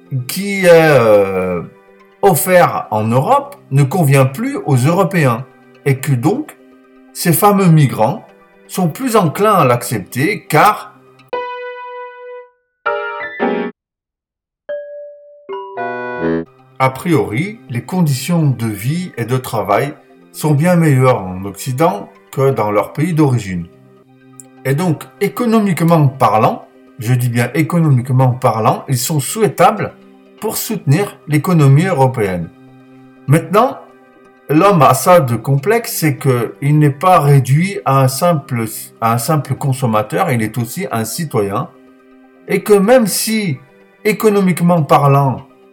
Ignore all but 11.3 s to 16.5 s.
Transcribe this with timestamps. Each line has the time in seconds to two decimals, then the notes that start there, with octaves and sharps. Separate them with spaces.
11.33 B4
12.86 G#4 A#4 D5 E6 F6
13.20 A6 B6
13.39 F#3 G#3 A#3 B3 C#4 G4
14.69 D5
15.49 G4 B5
15.77 B2 B4 F5
16.18 E2